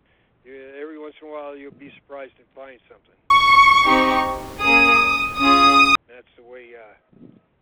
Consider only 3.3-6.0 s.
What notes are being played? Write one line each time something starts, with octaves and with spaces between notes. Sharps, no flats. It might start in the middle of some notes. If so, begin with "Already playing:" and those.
Already playing: C#6
C4 D#4 G4
A#3 C#4 G#4 D#6
C#4 F4 G#4 D#6